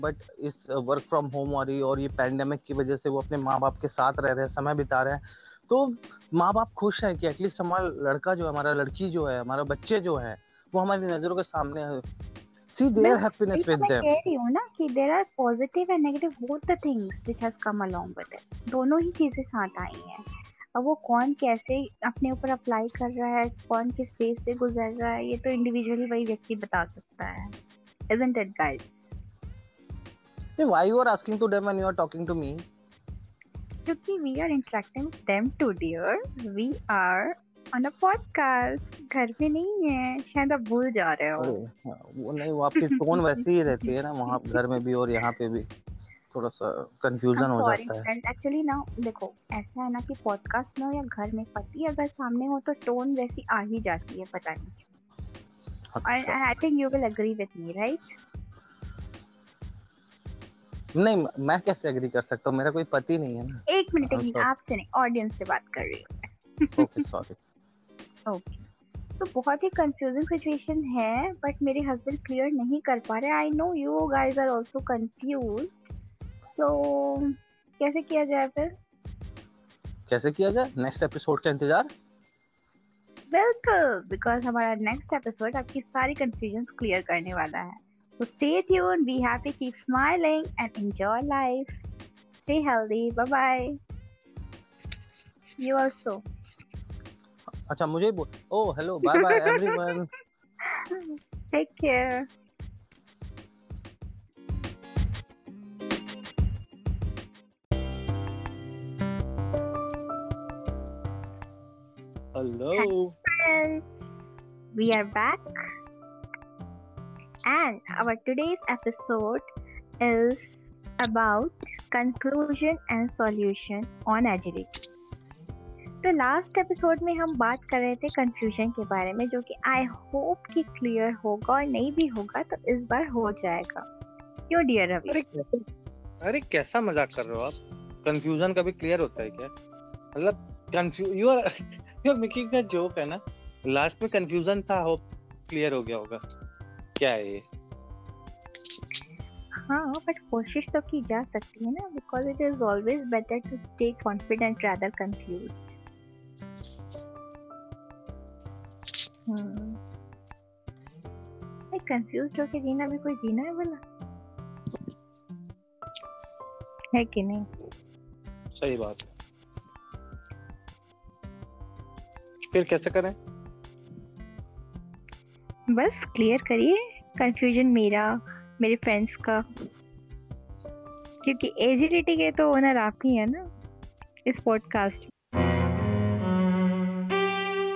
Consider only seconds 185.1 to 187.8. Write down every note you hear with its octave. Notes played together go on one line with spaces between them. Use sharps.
F2 B2
G#2
F#3
G4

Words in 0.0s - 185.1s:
बट इस वर्क फ्रॉम होम और और ये पैंडेमिक की वजह से वो अपने माँ बाप के साथ रह रहे हैं समय बिता रहे हैं। तो माँ बाप खुश हैं कि एटलीस्ट हमारा लड़का जो है हमारा लड़की जो है हमारा बच्चे जो है वो हमारी नज़रों के सामने है see their happiness with them कह रही हूँ ना कि there are positive and negative both the things which has come along with it दोनों ही चीज़ें साथ आई हैं अब वो कौन कैसे अपने ऊपर अप्लाई कर रहा है कौन किस फ़ेज़ से गुजर रहा है ये तो इंडिविजुअली वही व्यक्ति बता सकता है isn't it guys why you are asking to them when you are talking to me क्योंकि are interacting with them too dear. We are on a podcast. घर में नहीं है। शायद आप भूल जा रहे हो। हाँ, वो नहीं वो आपकी टोन वैसी ही रहती है ना वहाँ घर में भी और यहाँ पे भी। थोड़ा सा कंफ्यूजन हो जाता है। एक्चुअली ना देखो ऐसा है ना कि पॉडकास्ट में हो या घर में पति अगर सामने हो तो टोन वैसी आ ही जाती है पता नहीं I think you will agree with me right नहीं मैं कैसे एग्री कर सकता हूँ? मेरा कोई पति नहीं है ना। एक मिनट आपसे नहीं ऑडियंस से बात कर रही हूँ ओके सॉरी ओके तो बहुत ही कंफ्यूजिंग सिचुएशन है बट मेरे हस्बैंड क्लियर नहीं कर पा रहे। I know you guys are also confused so कैसे किया जाए फिर? कैसे किया जाए? नेक्स्ट एपिसोड का इंतज़ार? बिल्कुल बिकॉज़ हमारा नेक्स्ट एपिसोड आपकी सारी कंफ्यूजन क्लियर करने वाला है। So stay tuned, be happy, keep smiling, and enjoy life. Stay healthy. Bye bye. You also. अच्छा मुझे ओ hello bye bye everyone take care Hello. friends. We are back. And our today's episode is about conclusion and solution on agility. तो last episode में हम बात कर रहे थे confusion के बारे में, जो कि आई होप कि क्लियर होगा और नहीं भी होगा तो इस बार हो जाएगा। क्यों डियर रवि अरे अरे कैसा मज़ाक कर रहे हो आप? कंफ्यूजन कभी क्लियर होता है क्या? मतलब you are you are making a joke है ना? लास्ट में कंफ्यूजन था होप क्लियर हो गया होगा। क्या है ये? हाँ बट कोशिश तो की जा सकती है ना because it is always better to stay confident rather confused hmm confuse होके जीना भी कोई जीना है बोला है कि नहीं? सही बात है। फिर कैसे करें? बस क्लियर करिए। कंफ्यूजन मेरा मेरे फ्रेंड्स का। क्योंकि एजिडिटी के तो ओनर आप ही है ना इस पॉडकास्ट